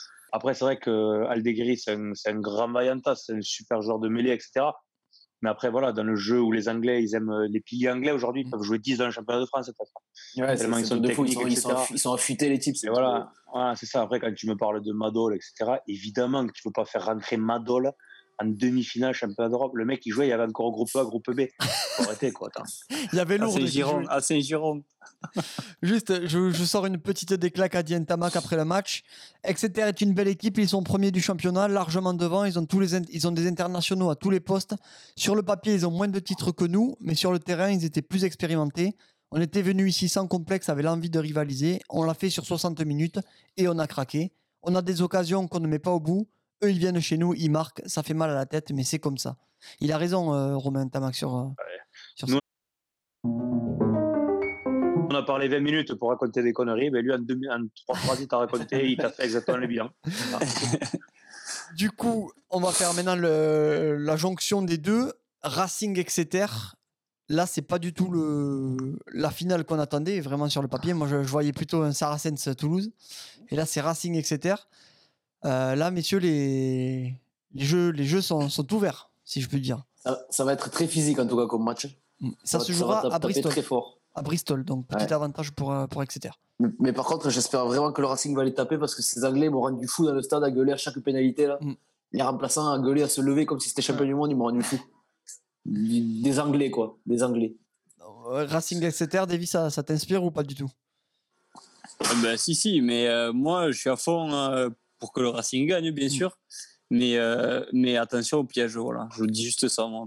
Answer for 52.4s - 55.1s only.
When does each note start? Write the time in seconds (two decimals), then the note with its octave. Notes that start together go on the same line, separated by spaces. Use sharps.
53.24 A#2
53.38 B2
53.52 A#2
53.66 D#1
53.81 A2
53.94 D#4
54.14 D4
54.28 G4
54.42 C#7
54.66 C4
54.82 F4
54.96 E3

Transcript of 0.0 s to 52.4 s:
Après, c'est vrai que Aldeguerri, c'est un, c'est un grand vaillantas, c'est un super joueur de mêlée, etc. Mais après, voilà, dans le jeu où les Anglais, ils aiment euh, les piliers anglais aujourd'hui, ils peuvent jouer 10 dans le championnat de France. Ouais, Tellement ils sont de fou, ils techniques, sont, ils sont, etc. affu- ils sont affûtés, les types. Et voilà, voilà c'est ça. Après, quand tu me parles de Madol, etc., évidemment que tu ne peux pas faire rentrer Madol en demi-finale championnat d'Europe. Le mec, il jouait, il y avait encore groupe A, groupe B. Faut arrêter, quoi. attends. Il y avait à lourd. Saint-Giron. À Saint-Giron. Juste, je, je sors une petite déclaque à Diane Tamac après le match. Exeter est une belle équipe, ils sont premiers du championnat, largement devant. Ils ont, tous les, in- ils ont des internationaux à tous les postes. Sur le papier, ils ont moins de titres que nous, mais sur le terrain, ils étaient plus expérimentés. On était venu ici sans complexe, avec l'envie de rivaliser. On l'a fait sur 60 minutes et on a craqué. On a des occasions qu'on ne met pas au bout. Eux, ils viennent chez nous, ils marquent. Ça fait mal à la tête, mais c'est comme ça. Il a raison, euh, Romain Tamac, sur, euh, sur Nous, ça.